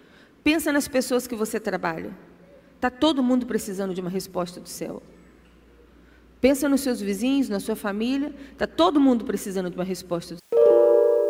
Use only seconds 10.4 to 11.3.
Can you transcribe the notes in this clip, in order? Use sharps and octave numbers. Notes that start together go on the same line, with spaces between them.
F4 G#4 A#4 B4 D5